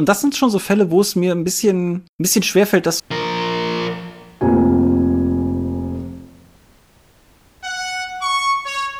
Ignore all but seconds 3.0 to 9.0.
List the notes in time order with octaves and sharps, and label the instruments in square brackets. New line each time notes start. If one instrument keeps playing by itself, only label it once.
[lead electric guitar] F3 A#4
[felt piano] F1 F2 A#3 G4 G#5
[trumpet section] F#5
C#6
C#5